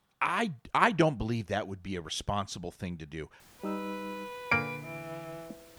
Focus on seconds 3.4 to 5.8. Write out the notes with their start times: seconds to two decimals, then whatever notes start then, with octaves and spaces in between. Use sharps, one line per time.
3.63 G3 D#4 B4 E6
4.51 A#2 D3 A#3 D7
4.84 E3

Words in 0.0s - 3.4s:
I I don't believe that would be a responsible thing to do.